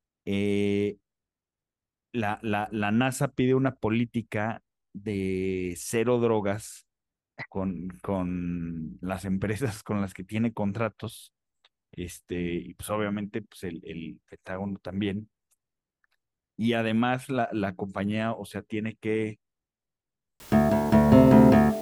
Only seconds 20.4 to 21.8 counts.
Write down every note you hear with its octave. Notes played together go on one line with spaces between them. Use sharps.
D2
D2
D2
C3
D2
D2